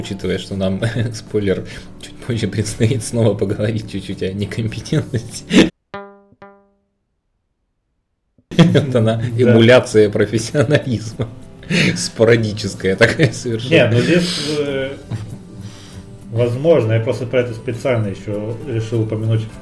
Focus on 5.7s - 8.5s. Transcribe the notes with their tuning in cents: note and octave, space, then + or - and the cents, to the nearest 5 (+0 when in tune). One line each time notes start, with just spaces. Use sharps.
G3 +30
G3 +25